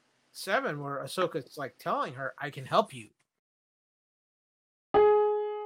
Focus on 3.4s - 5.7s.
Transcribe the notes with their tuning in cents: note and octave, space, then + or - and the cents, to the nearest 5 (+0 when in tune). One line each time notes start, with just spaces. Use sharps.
G#4 +15